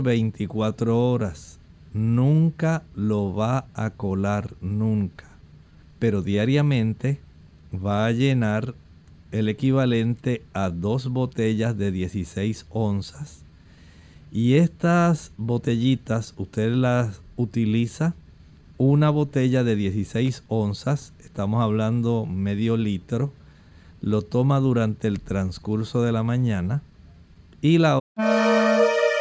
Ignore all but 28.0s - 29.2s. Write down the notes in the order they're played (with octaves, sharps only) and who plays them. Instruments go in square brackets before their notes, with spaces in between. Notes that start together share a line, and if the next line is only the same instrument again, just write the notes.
[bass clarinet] A3 [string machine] A#4 D5 D#5